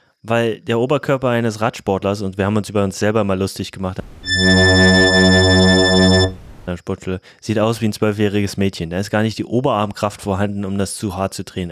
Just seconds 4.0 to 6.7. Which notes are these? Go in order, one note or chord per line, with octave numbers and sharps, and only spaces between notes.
F#2 A6